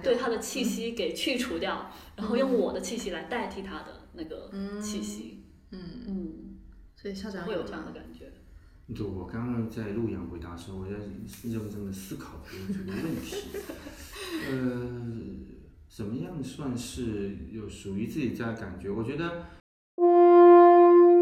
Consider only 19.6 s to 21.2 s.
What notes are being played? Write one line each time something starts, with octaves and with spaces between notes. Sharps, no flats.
F4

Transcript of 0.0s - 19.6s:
对他的气息给去除掉，然后用我的气息来代替他的那个气息。嗯，嗯，所以校长会有这样的感觉。就我刚刚在陆阳回答的时候，我在认真的思考这个问题。呃，怎么样算是有属于自己家的感觉？我觉得